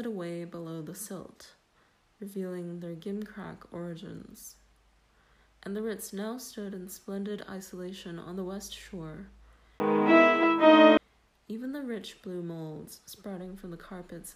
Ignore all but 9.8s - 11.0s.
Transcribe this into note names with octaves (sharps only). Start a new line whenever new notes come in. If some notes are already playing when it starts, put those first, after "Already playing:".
Already playing: D#3 G#3 B3
E4 E5
A3 D4 D#4 F4 D#5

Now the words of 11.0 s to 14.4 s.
Even the rich blue molds sprouting from the carpets